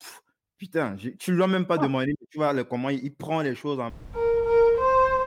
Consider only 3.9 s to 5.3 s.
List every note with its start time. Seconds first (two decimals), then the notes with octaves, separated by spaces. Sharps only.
4.15 A#4
4.45 A#4
4.78 C5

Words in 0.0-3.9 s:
putain, tu ne l'as même pas demandé, tu vois comment il, prend les choses en